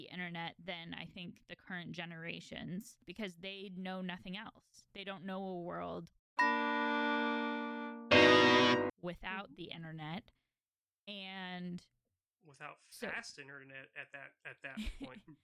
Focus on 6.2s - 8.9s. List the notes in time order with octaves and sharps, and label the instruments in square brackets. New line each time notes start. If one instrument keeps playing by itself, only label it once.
[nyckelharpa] A#3 D4 [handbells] B5 A#6
[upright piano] G#1 B3 D#4 [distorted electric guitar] B2 [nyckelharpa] E4 A#5 [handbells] F#4 D5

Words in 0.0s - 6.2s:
internet than I think the current generations because they know nothing else. They don't know a world